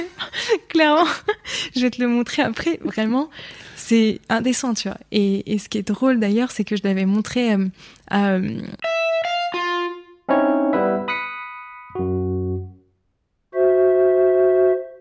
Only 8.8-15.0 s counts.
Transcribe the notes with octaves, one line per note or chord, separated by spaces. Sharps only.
E5
F5
F4
C4 C#4 D#4 E4 C#5
G3 B3 E4 B4 E5
B5 D#6 F#6 B6 C#7
F#2 F#4
F#4 C5 E5